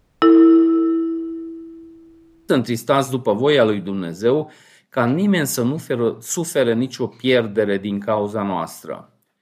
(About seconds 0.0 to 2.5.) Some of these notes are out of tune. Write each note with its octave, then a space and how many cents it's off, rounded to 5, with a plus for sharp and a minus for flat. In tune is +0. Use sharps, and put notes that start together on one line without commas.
E4 +0 A#4 -45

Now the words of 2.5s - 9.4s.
întristați după voia lui Dumnezeu ca nimeni să nu sufere nicio pierdere din cauza noastră.